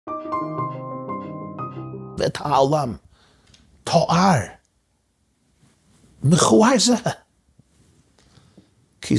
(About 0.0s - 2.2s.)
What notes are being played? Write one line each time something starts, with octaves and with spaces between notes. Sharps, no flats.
D#4 D6
D#4
C6
D#3
C3 C6
C4
C4
G2 C6
D#3
G2
C3 D#6
C2
G3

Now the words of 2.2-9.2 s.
ואת העולם? תואר. מכוער זה. כי